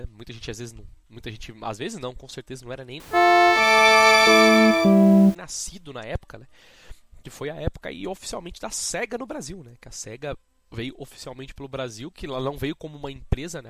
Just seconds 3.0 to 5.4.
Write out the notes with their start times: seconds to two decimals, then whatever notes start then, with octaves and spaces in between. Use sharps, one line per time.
3.14 F4 A4
3.58 A3 D6
4.27 A3 E4
4.85 G3